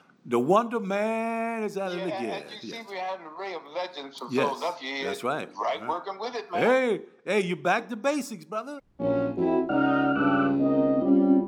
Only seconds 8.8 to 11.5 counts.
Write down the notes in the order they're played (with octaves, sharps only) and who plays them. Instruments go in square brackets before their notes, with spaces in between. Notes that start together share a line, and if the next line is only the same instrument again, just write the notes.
[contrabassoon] A#1 [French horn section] A#2 F#3 C#4
[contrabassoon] F2 [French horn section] C4 E4 [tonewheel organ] F#4
[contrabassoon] C#2 [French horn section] D#4 [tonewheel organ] D5 F#5 F6
[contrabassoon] C#2 [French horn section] G2 D4 [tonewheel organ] D6 E6 F#6
[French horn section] D#3 A#4 D#5 [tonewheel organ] C4
[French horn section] G3 [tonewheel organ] C4 C#4 F4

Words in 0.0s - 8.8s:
The Wonder Man is it Yeah, again. as you Yeah. see, we had an array of legends from Yes, Philadelphia here. that's right. Right, Right. working with it, man. Hey, hey, you back to basics, brother.